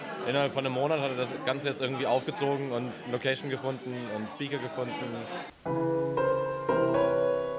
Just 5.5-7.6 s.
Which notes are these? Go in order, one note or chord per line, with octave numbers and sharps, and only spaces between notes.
C#3 E3 B4
A#4 C5
C3 E3 A#4 C5
B4 C#5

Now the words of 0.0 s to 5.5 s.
innerhalb von einem Monat hat er das Ganze jetzt irgendwie aufgezogen und Location gefunden und Speaker gefunden.